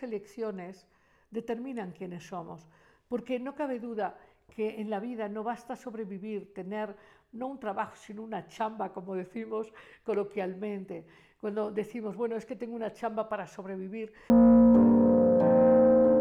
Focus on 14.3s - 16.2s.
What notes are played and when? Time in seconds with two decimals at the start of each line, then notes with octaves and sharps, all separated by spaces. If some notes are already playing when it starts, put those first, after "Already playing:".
Already playing: A#2 F3 A#3
14.74 G2 D3 F3
15.39 A#2 F3 C4 D#4
16.04 D3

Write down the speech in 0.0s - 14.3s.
elecciones determinan quiénes somos, porque no cabe duda que en la vida no basta sobrevivir, tener no un trabajo, sino una chamba, como decimos coloquialmente. Cuando decimos, bueno, es que tengo una chamba para sobrevivir,